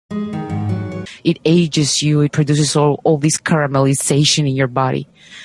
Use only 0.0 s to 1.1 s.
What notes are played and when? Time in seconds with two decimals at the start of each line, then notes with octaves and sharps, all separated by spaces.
0.11 G#3
0.33 D#3
0.50 G#2
0.69 F#3
0.92 C#5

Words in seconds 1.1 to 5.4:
it ages you, it produces all, all this caramelization in your body.